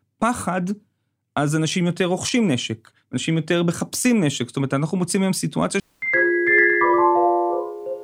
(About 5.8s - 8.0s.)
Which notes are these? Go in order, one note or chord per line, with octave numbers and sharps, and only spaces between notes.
C7
F4 G#4 C5 G#6 B6
F4 G#4 C5 A6 C7
G#6 B6
G#6 B6
F4 B4 D5 B5 D6
D6
A5 C6
F4 B4 D5 F5
G#4 C5
G#4 C5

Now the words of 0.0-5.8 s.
פחד, אז אנשים יותר רוכשים נשק, אנשים יותר מחפשים נשק, זאת אומרת, אנחנו מוצאים היום סיטואציה